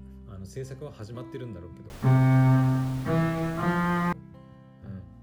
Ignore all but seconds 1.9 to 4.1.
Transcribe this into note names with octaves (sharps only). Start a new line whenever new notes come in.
C3
E3
F3